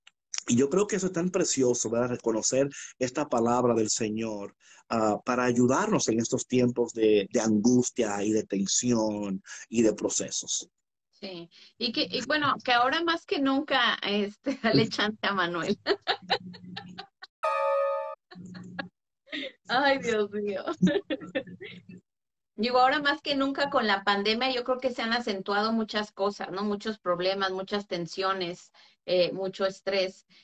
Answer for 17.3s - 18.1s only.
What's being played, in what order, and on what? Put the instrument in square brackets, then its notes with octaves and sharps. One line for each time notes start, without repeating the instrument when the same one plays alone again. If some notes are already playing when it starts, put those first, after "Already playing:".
[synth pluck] C#5 D#5 A5 D6 D#6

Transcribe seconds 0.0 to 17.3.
y yo creo que eso es tan precioso, ¿verdad? Reconocer esta palabra del Señor ah, para ayudarnos en estos tiempos de, de angustia y de tensión y de procesos. Sí. Y que, y bueno, que ahora más que nunca, este, dale chance a Manuel.